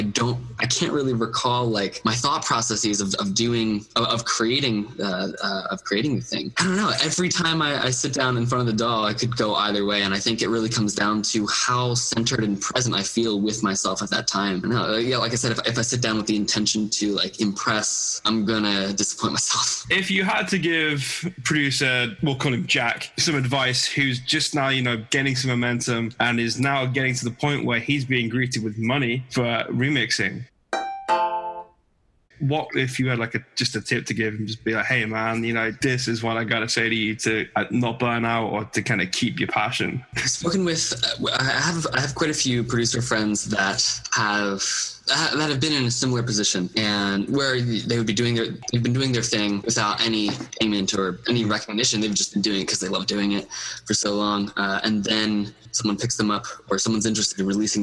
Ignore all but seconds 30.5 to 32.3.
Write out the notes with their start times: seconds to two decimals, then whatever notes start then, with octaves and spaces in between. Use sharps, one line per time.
30.73 G5
31.09 F3 A3